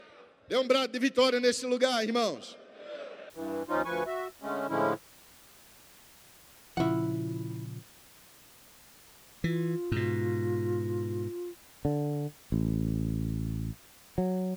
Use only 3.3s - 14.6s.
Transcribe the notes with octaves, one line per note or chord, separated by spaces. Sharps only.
G2 E3
D#2 F3 C#4 D#4 F4
D2 F3 B4 G#5 C#6
F#4 E5
D3 G#3 A3 C#4
A2 D3 F3 G#3 C#4 E4
A#2 C#3 F3 E4 F#5
E3 F4
G#2 B2
D3
A1
F#3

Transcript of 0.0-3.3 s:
Dê um brado de vitória nesse lugar, irmãos.